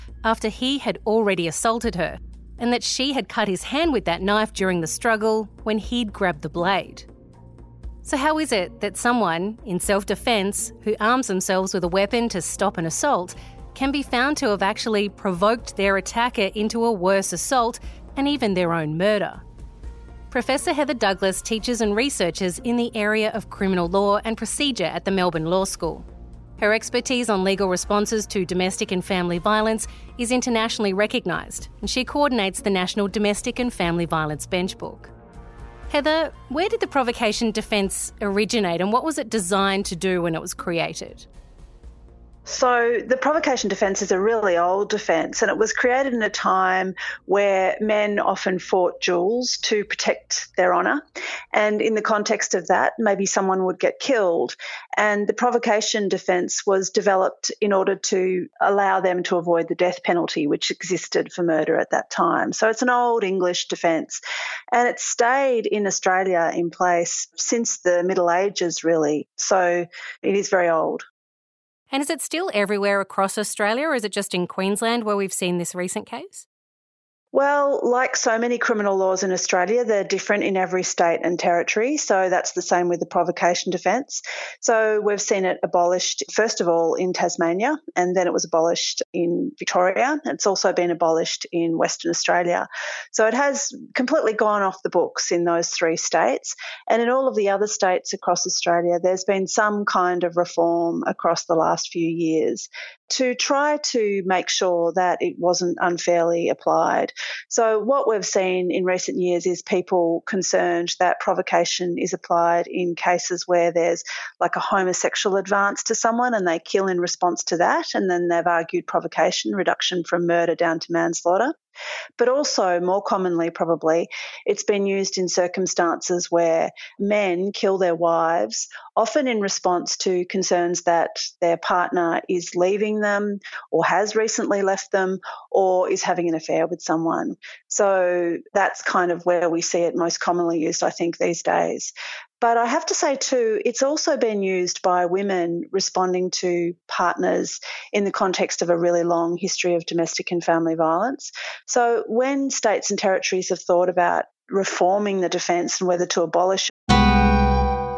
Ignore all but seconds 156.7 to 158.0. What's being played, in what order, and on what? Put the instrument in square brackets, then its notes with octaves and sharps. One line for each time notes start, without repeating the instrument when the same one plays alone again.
[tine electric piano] C2 [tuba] G#3 [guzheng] B3 F#4 [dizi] G5